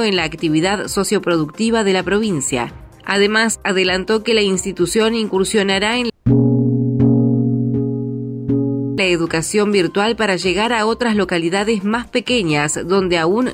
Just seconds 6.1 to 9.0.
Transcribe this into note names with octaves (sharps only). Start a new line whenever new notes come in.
B2 A#3 C#4 G#4
B2 A#3 C#4 G#4
B2 A#3 C#4 G#4
B2 A#3 C#4 G#4